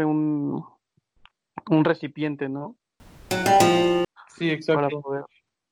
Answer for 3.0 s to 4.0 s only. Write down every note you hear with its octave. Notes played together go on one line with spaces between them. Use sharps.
F#3
G3
F3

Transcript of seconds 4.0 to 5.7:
Sí, Para exacto. poder,